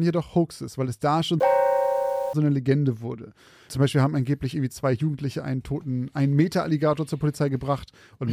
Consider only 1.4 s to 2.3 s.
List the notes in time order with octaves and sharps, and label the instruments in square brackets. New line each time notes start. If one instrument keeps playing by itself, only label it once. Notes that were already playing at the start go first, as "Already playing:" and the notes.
[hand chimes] C5 C#5 G5 A#5